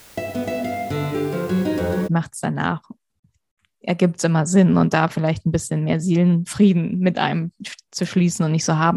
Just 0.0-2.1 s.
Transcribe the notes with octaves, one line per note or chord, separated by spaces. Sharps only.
E5
B3
E5
F5
D3
G4
F3
F#3
D#4
F2
F#3